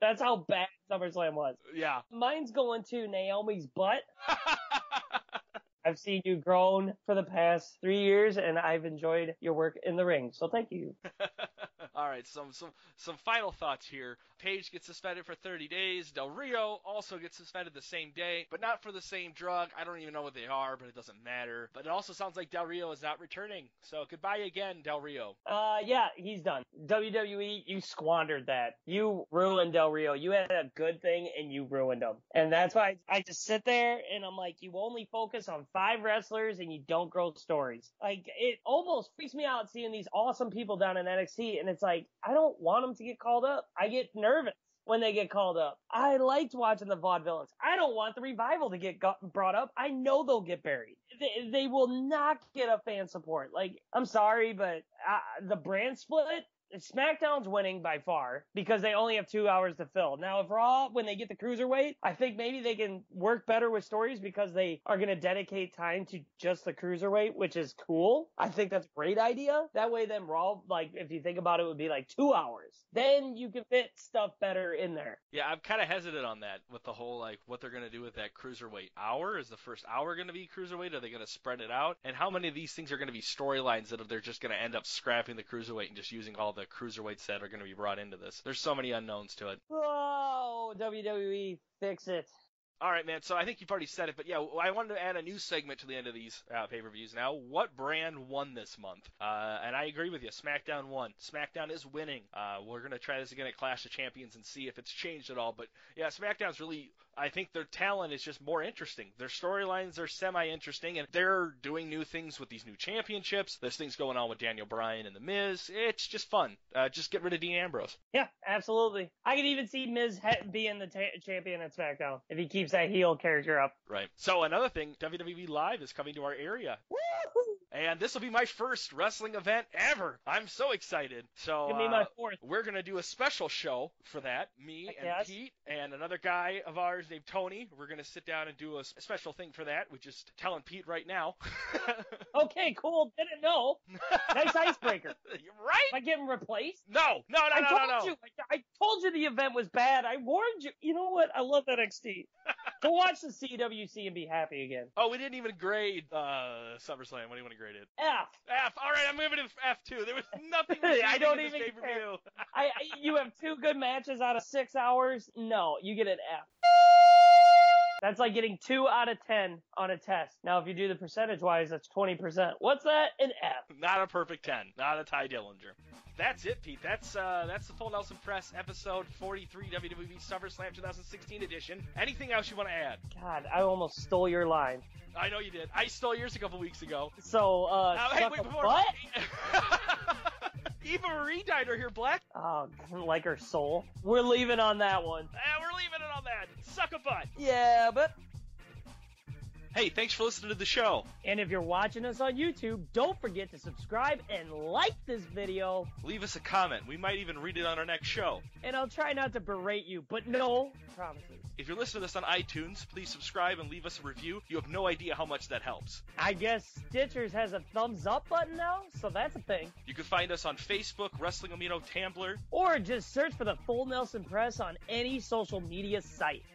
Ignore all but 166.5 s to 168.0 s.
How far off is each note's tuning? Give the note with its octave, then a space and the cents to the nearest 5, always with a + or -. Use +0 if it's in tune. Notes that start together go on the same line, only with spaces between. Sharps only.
F5 +5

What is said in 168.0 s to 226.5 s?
That's like getting two out of ten on a test. Now, if you do the percentage wise, that's twenty percent. What's that? An F. Not a perfect ten. Not a Tye Dillinger. That's it, Pete. That's uh, that's the Full Nelson Press episode 43 WWE SummerSlam 2016 edition. Anything else you want to add? God, I almost stole your line. I know you did. I stole yours a couple weeks ago. So, uh, Uh, hey, suck wait, a before butt? Eva Marie died right here, Black. Oh, like her soul. We're leaving on that one. And we're leaving it on that. Suck a butt. Yeah, but. Hey, thanks for listening to the show. And if you're watching us on YouTube, don't forget to subscribe and like this video. Leave us a comment. We might even read it on our next show. And I'll try not to berate you, but no promises. If you're listening to this on iTunes, please subscribe and leave us a review. You have no idea how much that helps. I guess Stitcher's has a thumbs up button now, so that's a thing. You can find us on Facebook, Wrestling Amino, Tumblr. Or just search for the Full Nelson Press on any social media site.